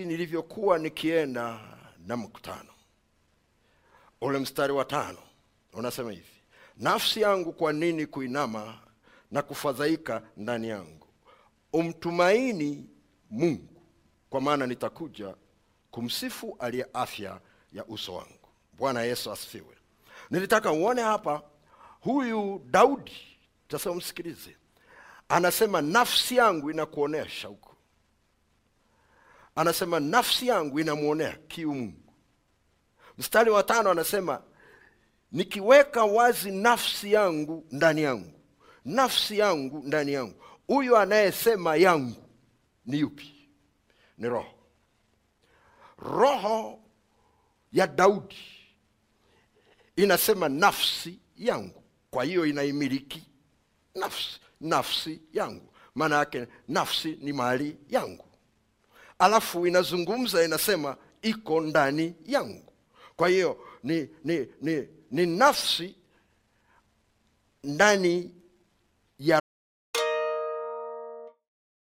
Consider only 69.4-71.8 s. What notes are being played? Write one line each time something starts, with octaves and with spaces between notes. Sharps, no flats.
A#3 D#5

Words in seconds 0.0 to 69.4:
nilivyokuwa nikienda na mkutano. Ule mstari wa tano unasema hivi. Nafsi yangu kwa nini kuinama na kufadhaika ndani yangu. Umtumaini mungu kwa maana nitakuja kumsifu aliye afya ya uso wangu. Bwana yesu asifiwe. Nilitaka uone hapa huyu daudi tasema msikilize, anasema nafsi yangu inakuonea shauku. Anasema nafsi yangu inamwonea kiu mungu. Mstari wa tano anasema nikiweka wazi nafsi yangu ndani yangu nafsi yangu ndani yangu. Huyu anayesema yangu ni yupi? Ni roho. Roho ya daudi inasema nafsi yangu. Kwa hiyo inaimiliki nafsi nafsi yangu. Maana yake nafsi ni mali yangu. Alafu inazungumza inasema iko ndani yangu. Kwa hiyo ni, ni, ni, ni nafsi ndani ya